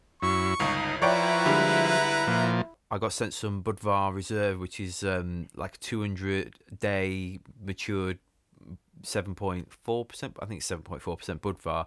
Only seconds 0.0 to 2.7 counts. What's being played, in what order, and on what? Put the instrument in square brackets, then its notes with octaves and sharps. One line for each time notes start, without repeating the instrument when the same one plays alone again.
[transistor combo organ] F#2 E4 [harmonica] C#6
[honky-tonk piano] G1 C#2 [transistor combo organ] D#4
[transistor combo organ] F3 [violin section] E4 [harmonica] B4 F#5 A#5 [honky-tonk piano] C#5 D5 G5
[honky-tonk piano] D3 G3 G#3
[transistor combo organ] A#2 F3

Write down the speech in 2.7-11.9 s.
I got sent some Budvar Reserve, which is um like 200 day matured 7.4%. I think it's 7.4% Budvar.